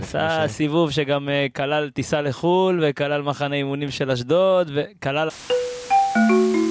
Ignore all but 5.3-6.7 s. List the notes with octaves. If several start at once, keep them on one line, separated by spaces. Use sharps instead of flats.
B4
G5
A3
F#4
E4